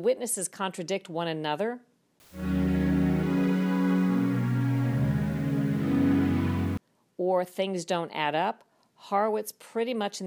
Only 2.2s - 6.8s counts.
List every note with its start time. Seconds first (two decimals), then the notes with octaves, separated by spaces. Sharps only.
2.31 D#2 D#3 F#3 C#4
3.14 F#3 C#4 G#4 B4
3.98 B2 A#3 C#4
4.83 D#2 C#3 G#3
5.66 F#2 C#3 E3 G#3 B3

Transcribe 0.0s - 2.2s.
witnesses contradict one another